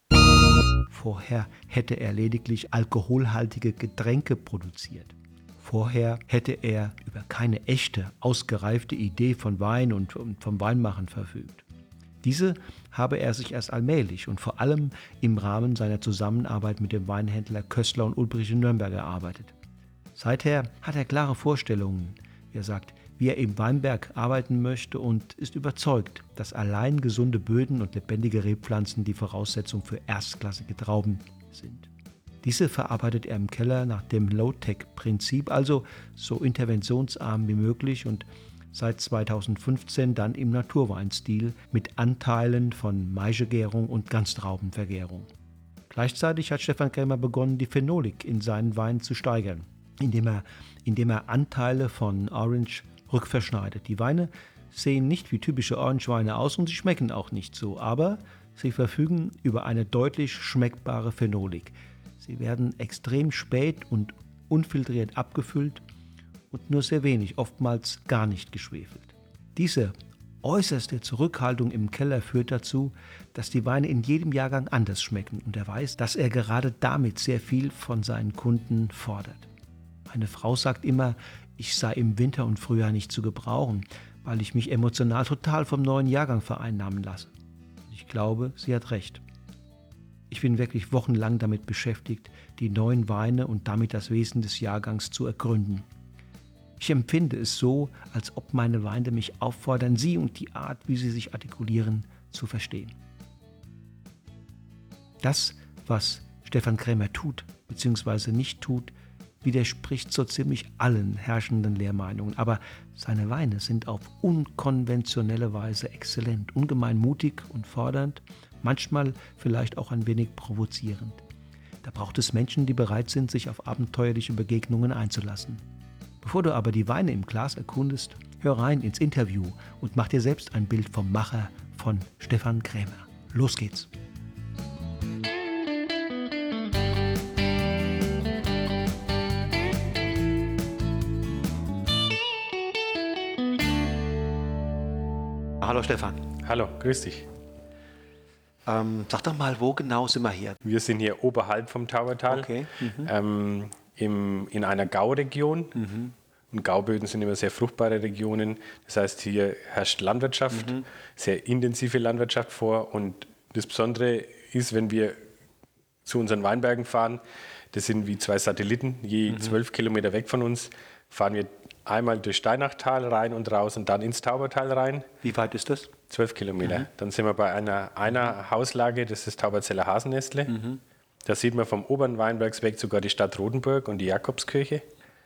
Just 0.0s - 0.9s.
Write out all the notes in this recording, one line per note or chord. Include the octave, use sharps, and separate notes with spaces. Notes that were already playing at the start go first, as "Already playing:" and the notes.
B1 F2 D#3 A#3 D#6 F6